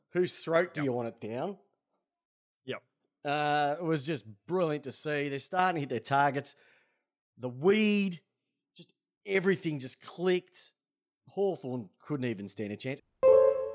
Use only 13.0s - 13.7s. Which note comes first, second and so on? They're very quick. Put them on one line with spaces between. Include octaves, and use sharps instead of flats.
C5 A4 C#5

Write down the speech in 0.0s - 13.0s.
Whose throat do Yep. you want it down? Yep. Uh, it was just brilliant to see. They're starting to hit their targets. The weed, just everything just clicked. Hawthorn couldn't even stand a chance.